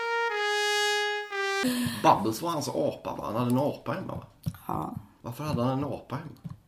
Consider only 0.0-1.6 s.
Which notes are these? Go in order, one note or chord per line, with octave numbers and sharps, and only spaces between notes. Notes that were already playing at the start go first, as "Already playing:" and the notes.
Already playing: A#4
G#4
G4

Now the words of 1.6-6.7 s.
Bubbles var hans apa va? Han hade en apa hemma va? Ja, Varför hade han en apa hemma?